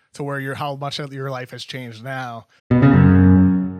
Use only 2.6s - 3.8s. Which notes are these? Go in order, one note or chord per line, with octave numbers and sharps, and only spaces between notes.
B2
C#3
F#2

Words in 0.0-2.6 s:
to where your how much of your life has changed now.